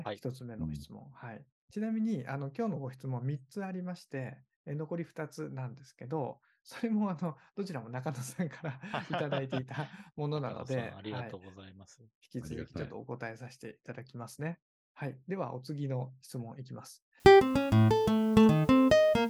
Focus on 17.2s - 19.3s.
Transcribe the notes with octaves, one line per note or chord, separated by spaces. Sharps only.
G4
C4
C#4
A2
A4
A3
A3
D#3
C4
D#5
A#3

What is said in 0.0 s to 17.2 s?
はい一つ目の質問。はい。ちなみに、あの、今日のご質問3つありまして、え残り2つなんですけど、それもあの、どちらも中野さんから いただいていたものなので、ありがとうはいございます。引き続きちょっとお答えさせていただきますね。はい。では、お次の質問いきます。